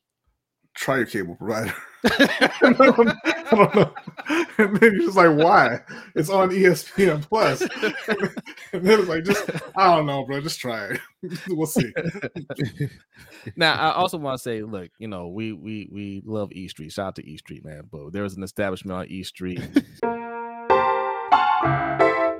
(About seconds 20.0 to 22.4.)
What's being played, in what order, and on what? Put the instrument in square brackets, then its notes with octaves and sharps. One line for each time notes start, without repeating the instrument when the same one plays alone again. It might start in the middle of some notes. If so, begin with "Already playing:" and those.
[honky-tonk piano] A#3
G4 A#4 C5 A5
F#5 G#5 A5 C6 C#6 F6
C#2 E4 D6
E4 G4 A4 C5 E5